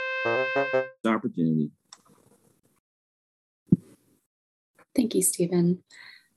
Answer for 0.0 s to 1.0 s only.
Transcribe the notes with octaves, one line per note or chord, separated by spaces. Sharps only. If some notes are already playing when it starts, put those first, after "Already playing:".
Already playing: C5
A#2
C3
C#3
C3